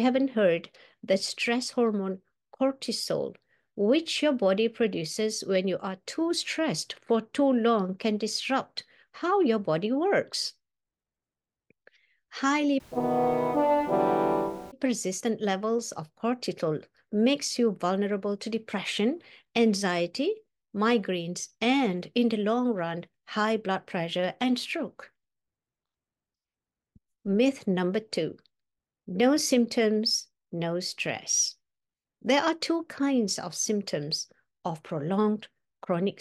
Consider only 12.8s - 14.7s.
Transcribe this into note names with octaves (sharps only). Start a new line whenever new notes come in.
B2 D#3 E3 B3
D4
D3 E3 F#3 G3 B3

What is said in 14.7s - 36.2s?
persistent levels of cortisol makes you vulnerable to depression, anxiety, migraines, and in the long run, high blood pressure and stroke. Myth number two, no symptoms, no stress. There are two kinds of symptoms of prolonged chronic